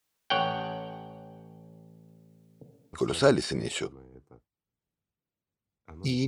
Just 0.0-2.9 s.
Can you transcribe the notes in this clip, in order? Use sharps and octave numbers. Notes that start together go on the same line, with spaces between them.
A1 C#5 F#5 G5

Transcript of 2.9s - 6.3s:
colosales en ello. Y